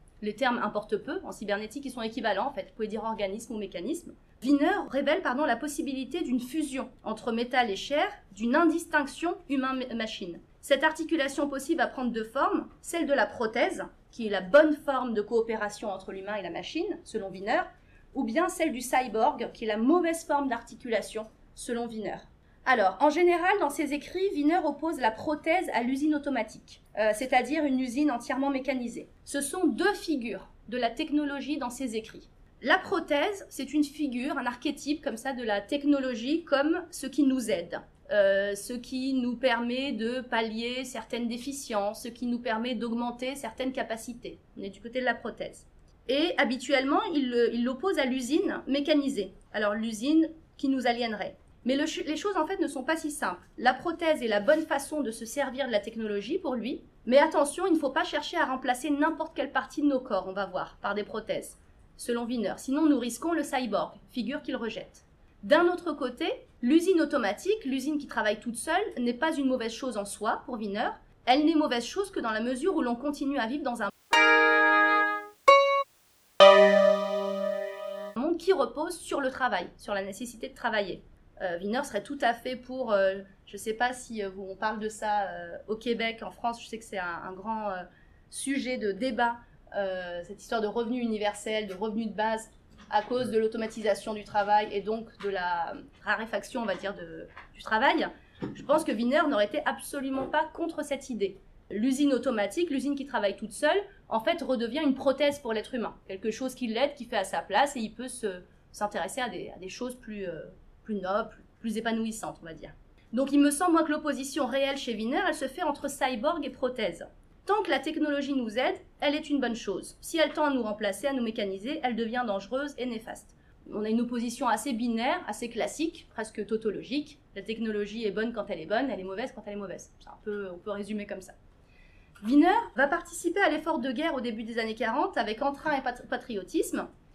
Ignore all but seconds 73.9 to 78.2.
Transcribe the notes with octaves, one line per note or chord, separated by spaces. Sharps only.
D#4 G#4 A#4
C#5
G3 D5 D#5 A6 B6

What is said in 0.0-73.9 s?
les termes importent peu, en cybernétique ils sont équivalents en fait, vous pouvez dire organisme ou mécanisme. Wiener révèle pardon, la possibilité d'une fusion entre métal et chair, d'une indistinction humain-machine. Cette articulation possible va prendre deux formes, celle de la prothèse, qui est la bonne forme de coopération entre l'humain et la machine, selon Wiener, ou bien celle du cyborg, qui est la mauvaise forme d'articulation, selon Wiener. Alors, en général, dans ses écrits, Wiener oppose la prothèse à l'usine automatique, euh, c'est-à-dire une usine entièrement mécanisée. Ce sont deux figures de la technologie dans ses écrits. La prothèse, c'est une figure, un archétype comme ça de la technologie comme ce qui nous aide, euh, ce qui nous permet de pallier certaines déficiences, ce qui nous permet d'augmenter certaines capacités. On est du côté de la prothèse. Et habituellement, il l'oppose à l'usine mécanisée. Alors l'usine qui nous aliénerait. Mais les choses en fait ne sont pas si simples. La prothèse est la bonne façon de se servir de la technologie pour lui, mais attention, il ne faut pas chercher à remplacer n'importe quelle partie de nos corps, on va voir, par des prothèses, selon Wiener. Sinon, nous risquons le cyborg, figure qu'il rejette. D'un autre côté, l'usine automatique, l'usine qui travaille toute seule, n'est pas une mauvaise chose en soi pour Wiener. Elle n'est mauvaise chose que dans la mesure où l'on continue à vivre dans un